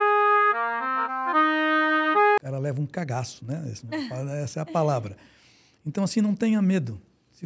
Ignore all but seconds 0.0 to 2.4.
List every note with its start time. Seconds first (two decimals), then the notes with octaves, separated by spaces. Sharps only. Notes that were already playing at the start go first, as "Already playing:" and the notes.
Already playing: G#4
0.52 A#3
0.79 C4
0.95 A#3
1.06 C4
1.26 F4
1.33 D#4
2.14 G#4